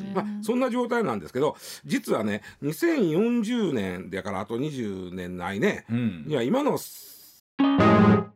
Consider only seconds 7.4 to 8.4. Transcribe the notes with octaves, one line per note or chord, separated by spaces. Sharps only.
C#4 D#5
F#2 A2 F3 G#3 G4 G#4